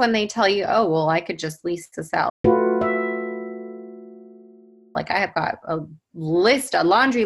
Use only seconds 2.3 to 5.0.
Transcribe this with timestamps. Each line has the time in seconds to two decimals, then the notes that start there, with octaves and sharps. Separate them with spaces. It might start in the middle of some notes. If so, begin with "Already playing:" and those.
2.44 A3 F4 F#4 B4
2.81 E5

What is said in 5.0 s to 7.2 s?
Like i have got a list a laundry